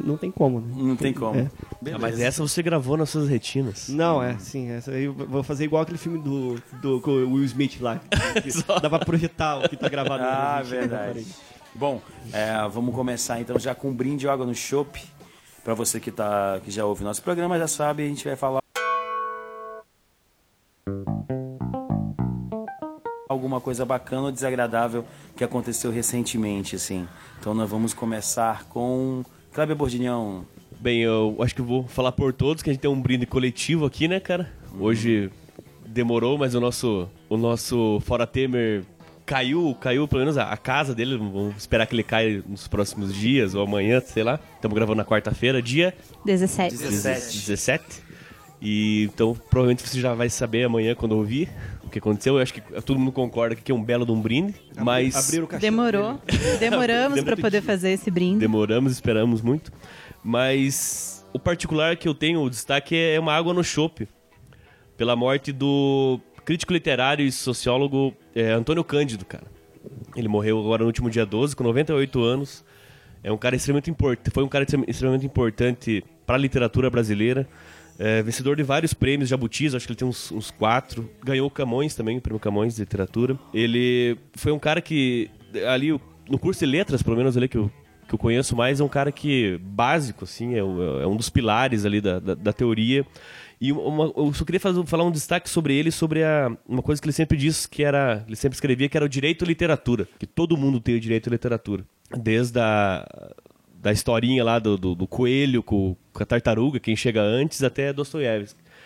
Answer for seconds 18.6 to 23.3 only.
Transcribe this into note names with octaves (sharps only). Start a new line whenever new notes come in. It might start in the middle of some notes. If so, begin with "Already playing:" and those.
A3 B4
G2
G#1
C3
B1
C4
G#1
B1
A3
G5
D#4
A#4